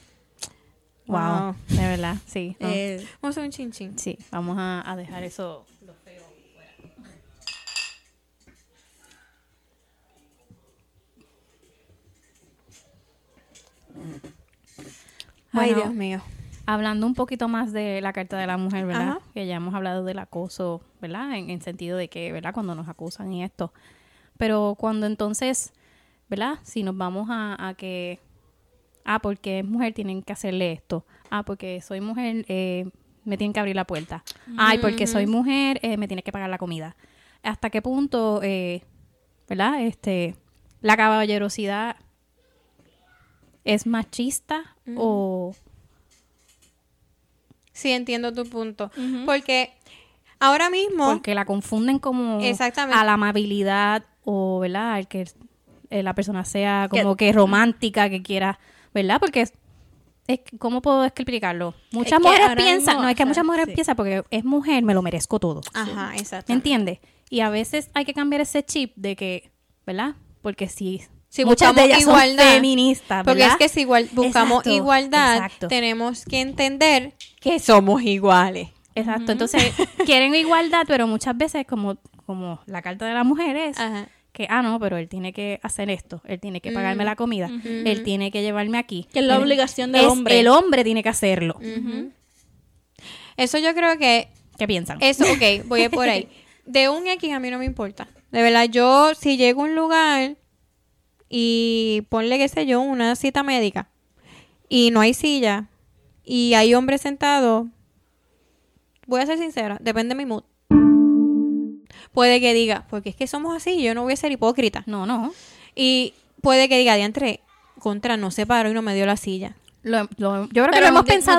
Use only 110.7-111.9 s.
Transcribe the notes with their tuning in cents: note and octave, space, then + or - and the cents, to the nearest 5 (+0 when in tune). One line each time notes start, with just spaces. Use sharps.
A3 +5 D4 +0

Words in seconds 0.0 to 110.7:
Wow. Wow. De verdad, sí. ¿no? Eh, Vamos a hacer un chin chin. Sí, vamos a, a dejar eso. lo feo fuera. Ay, Dios mío. Hablando un poquito más de la carta de la mujer, ¿verdad? Ajá. Que ya hemos hablado del acoso, ¿verdad? En, en sentido de que, ¿verdad? Cuando nos acusan y esto. Pero cuando entonces, ¿verdad? Si nos vamos a, a que, ah, porque es mujer, tienen que hacerle esto. Ah, porque soy mujer, eh, me tienen que abrir la puerta. Ay, porque soy mujer, eh, me tiene que pagar la comida. ¿Hasta qué punto, eh, ¿verdad? Este, la caballerosidad es machista o Sí, entiendo tu punto. Porque ahora mismo... porque la confunden como Exactamente. a la amabilidad o, ¿verdad? El que eh, la persona sea como Que- que romántica, que quiera, ¿verdad? Porque es, ¿cómo puedo explicarlo? Muchas mujeres piensan, mismo, no, es que o sea, muchas mujeres sí. piensan porque es mujer, me lo merezco todo. Ajá, exacto. ¿Me entiendes? Y a veces hay que cambiar ese chip de que, ¿verdad? Porque si, Si muchas de buscamos ellas son igualdad, feministas, Porque es que si igual buscamos Exacto, igualdad, exacto. tenemos que entender que somos iguales. Exacto, entonces quieren igualdad, pero muchas veces como, como la carta de la mujer es Ajá. Que, ah, no, pero él tiene que hacer esto, él tiene que pagarme la comida, él tiene que llevarme aquí. Que es la Él- obligación del es- hombre. El hombre tiene que hacerlo. Eso yo creo que ¿Qué piensan? Eso, ok, voy a ir por ahí. De un X a mí no me importa. De verdad, yo si llego a un lugar y ponle, qué sé yo, una cita médica y no hay silla y hay hombres sentados, voy a ser sincera, depende de mi mood.